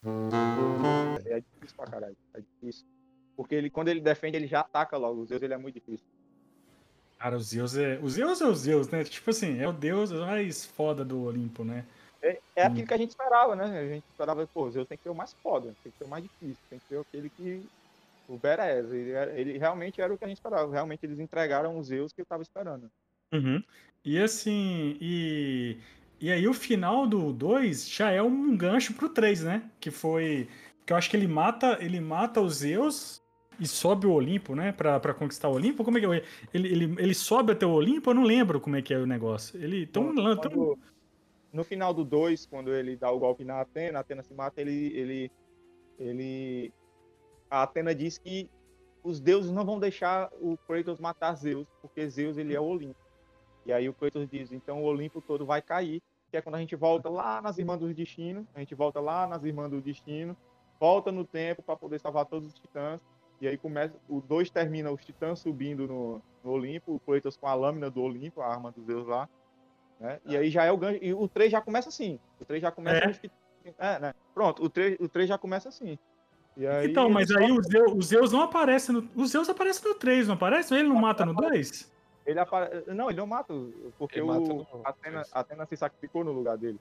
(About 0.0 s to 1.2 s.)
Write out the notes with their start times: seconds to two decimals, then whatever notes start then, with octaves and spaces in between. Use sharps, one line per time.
0.05 A2
0.31 A#2
0.56 C3
0.78 C3
0.82 D3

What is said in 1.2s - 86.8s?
também. É difícil pra caralho. É difícil. Porque ele, quando ele defende, ele já ataca logo. O Zeus ele é muito difícil. Cara, os Zeus é. Os Zeus é os Zeus, né? Tipo assim, é o deus mais foda do Olimpo, né? É, é Hum. aquilo que a gente esperava, né? A gente esperava, pô, o Zeus tem que ser o mais foda, tem que ser o mais difícil, tem que ser aquele que. O Beres. Ele, ele realmente era o que a gente esperava. Realmente eles entregaram os Zeus que eu tava esperando. Uhum. E assim, e. E aí o final do 2 já é um gancho pro 3, né? Que foi. Que eu acho que ele mata, ele mata os Zeus e sobe o Olimpo, né? Pra, pra conquistar o Olimpo. Como é que é? Ele, ele, ele sobe até o Olimpo? Eu não lembro como é que é o negócio. Ele. Tão, Quando- tão, quando- no final do 2, quando ele dá o golpe na Atena, a Atena se mata, ele. ele, ele a Atena diz que os deuses não vão deixar o Kratos matar Zeus, porque Zeus ele é o Olimpo. E aí o Kratos diz, então o Olimpo todo vai cair, que é quando a gente volta lá nas Irmãs do Destino, a gente volta lá nas Irmãs do Destino, volta no tempo para poder salvar todos os titãs, e aí começa, o 2 termina os titãs subindo no, no Olimpo, o Kratos com a lâmina do Olimpo, a arma dos deuses lá, né? E aí já é o gancho, e o 3 já começa assim, o 3 já começa... É? os titãs- é, né? Pronto, o 3, o 3 já começa assim. Aí Então, mas aí só- os Zeus, os Zeus não aparecem no. Os Zeus aparecem no 3, não aparece? Ele não mata no 2? Ele apare... Não, ele não mata, porque Ele o mata no- Atena, Atena se sacrificou no lugar dele.